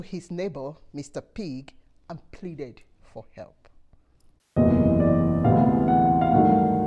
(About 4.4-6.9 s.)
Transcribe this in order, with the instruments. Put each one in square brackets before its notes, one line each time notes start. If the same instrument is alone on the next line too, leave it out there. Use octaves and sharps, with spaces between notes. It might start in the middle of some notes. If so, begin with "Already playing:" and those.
[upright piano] F#1 E2 C3 E3 G#3 D#5
D5
D2 C3 E3 G#3 B3 F5
F#5
F5
G2 D#3 F#3 A3 F#5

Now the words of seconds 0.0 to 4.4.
his neighbor, Mr. Pig, and pleaded for help.